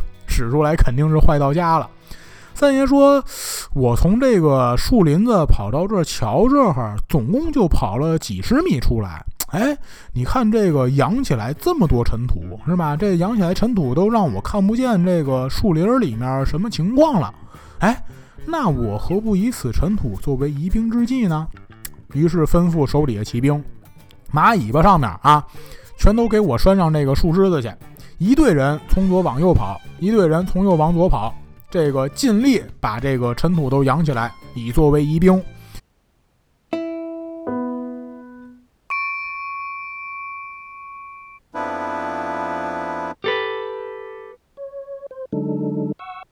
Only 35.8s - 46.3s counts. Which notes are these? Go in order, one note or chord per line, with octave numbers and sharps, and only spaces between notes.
E4
B3
C#6 D7
F2 F3 B3 D4 E4 B4
G4 A4 B4
C#5
C5
D3 F#3 G#3 D4 D#4 A4
F#5 C#6 E6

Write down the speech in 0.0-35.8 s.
使出来肯定是坏到家了。三爷说：“我从这个树林子跑到这桥这儿，总共就跑了几十米出来。哎，你看这个扬起来这么多尘土，是吧？这扬起来尘土都让我看不见这个树林里面什么情况了。哎，那我何不以此尘土作为疑兵之计呢？于是吩咐手底下骑兵，马尾巴上面啊，全都给我拴上这个树枝子去。一队人从左往右跑，一队人从右往左跑，这个尽力把这个尘土都扬起来，以作为疑兵。